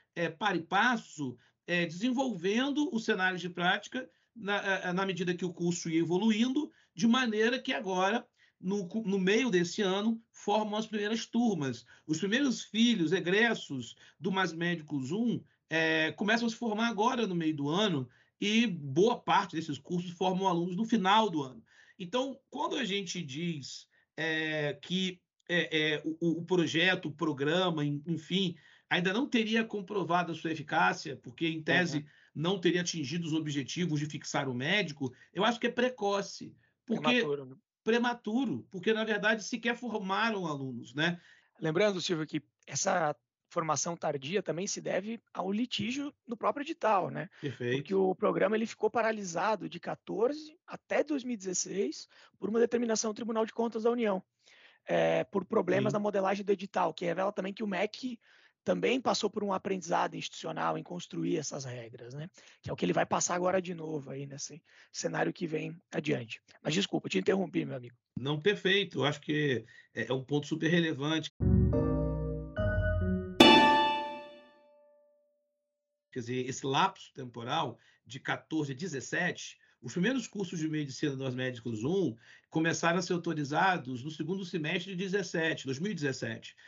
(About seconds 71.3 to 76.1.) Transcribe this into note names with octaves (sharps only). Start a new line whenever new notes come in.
D2 G2 A#2 D3 F#3
B1 D#3 C4 A#4 D5
G1 F2 G#2 D#5 F#6
F#3
D5 A5